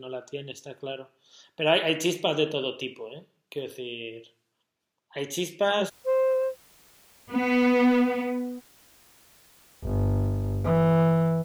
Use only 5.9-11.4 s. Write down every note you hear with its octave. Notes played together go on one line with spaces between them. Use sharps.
C5
B3
G1
E3